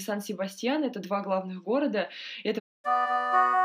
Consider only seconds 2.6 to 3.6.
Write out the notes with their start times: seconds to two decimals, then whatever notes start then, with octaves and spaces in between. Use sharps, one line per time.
2.85 B3 D5
3.09 B3
3.33 F#4